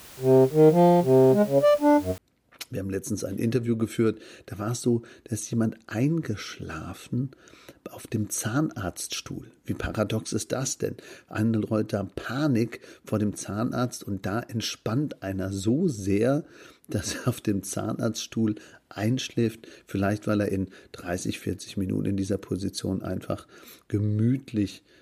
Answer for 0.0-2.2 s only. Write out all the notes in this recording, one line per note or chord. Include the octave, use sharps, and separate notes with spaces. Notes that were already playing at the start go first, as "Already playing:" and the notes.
C3
D#3
F3
C3
G#3
C#3
D5
D4
F#2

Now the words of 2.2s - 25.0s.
Wir haben letztens ein Interview geführt, da war es so, da ist jemand eingeschlafen auf dem Zahnarztstuhl. Wie paradox ist das denn? Andere Leute haben Panik vor dem Zahnarzt und da entspannt einer so sehr, dass er auf dem Zahnarztstuhl einschläft, vielleicht weil er in 30, 40 Minuten in dieser Position einfach gemütlich